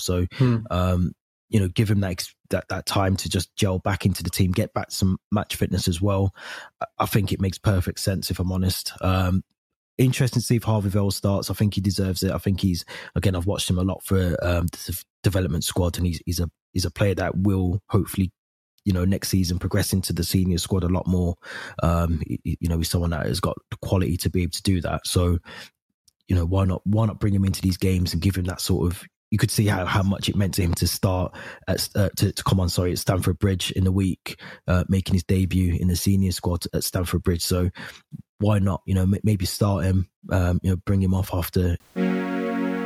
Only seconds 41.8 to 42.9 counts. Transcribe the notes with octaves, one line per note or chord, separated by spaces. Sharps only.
F#3 A#3 C#4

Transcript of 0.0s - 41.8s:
So, hmm. um, you know, give him that that that time to just gel back into the team, get back some match fitness as well. I think it makes perfect sense if I'm honest. Um, interesting to see if Harvey Vale starts. I think he deserves it. I think he's again. I've watched him a lot for um, the development squad, and he's he's a he's a player that will hopefully you know next season progress into the senior squad a lot more. Um, you know, he's someone that has got the quality to be able to do that. So you know, why not why not bring him into these games and give him that sort of you could see how, how much it meant to him to start at, uh, to, to come on sorry at Stamford Bridge in the week uh, making his debut in the senior squad at Stamford Bridge. So why not you know m- maybe start him um, you know bring him off after